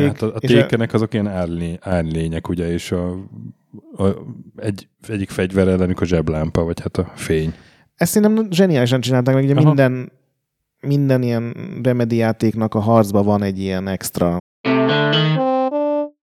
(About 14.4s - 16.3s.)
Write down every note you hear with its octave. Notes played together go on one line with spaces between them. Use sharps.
C3 A3
D3
D#3
C4
D4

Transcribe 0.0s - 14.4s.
Igen, hát a, a és tékenek azok ilyen árlé, árlények, ugye, és a, a, egy, egyik fegyver ellenük a zseblámpa, vagy hát a fény. Ezt szerintem zseniálisan csinálták, meg ugye Aha. minden, minden ilyen Remedy játéknak a harcban van egy ilyen extra.